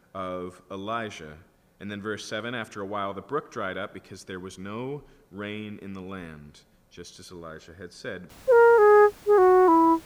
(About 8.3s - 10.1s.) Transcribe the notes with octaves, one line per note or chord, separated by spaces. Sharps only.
C5
A#4
G#4
G#4
F#4
E4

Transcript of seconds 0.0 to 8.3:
of Elijah. And then, verse 7 after a while, the brook dried up because there was no rain in the land just as Elijah had said.